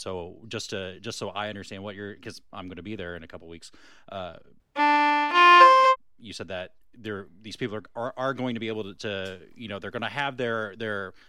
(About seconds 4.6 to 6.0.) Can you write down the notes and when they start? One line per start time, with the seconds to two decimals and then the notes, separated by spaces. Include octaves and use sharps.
4.77 D4
5.33 F4
5.61 C5